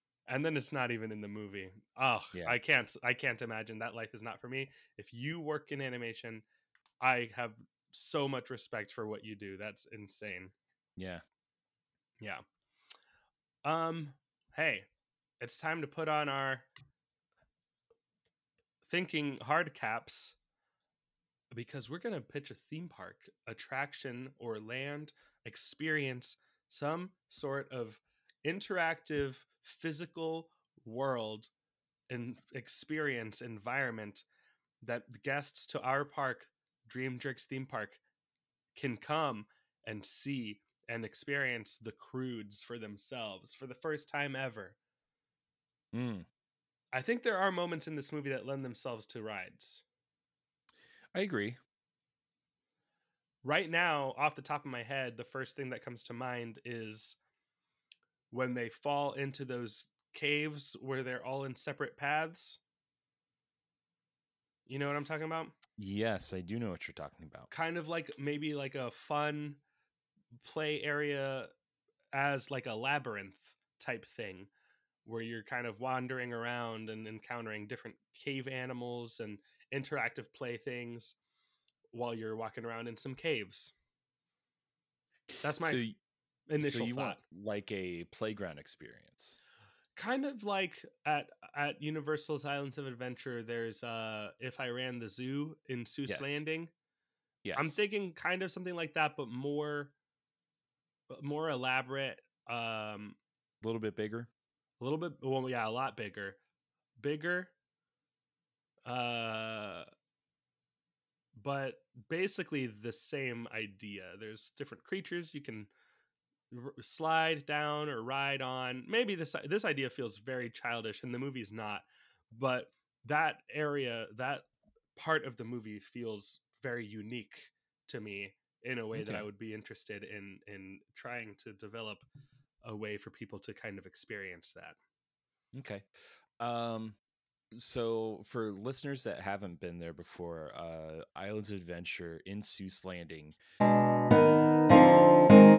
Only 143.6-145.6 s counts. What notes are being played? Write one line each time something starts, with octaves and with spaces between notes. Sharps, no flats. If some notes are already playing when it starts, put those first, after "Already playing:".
Already playing: B2 G#3 D4
D#3 B3 D#4
D3 F3 C4 D#4
D#3 G#3 C4 D#4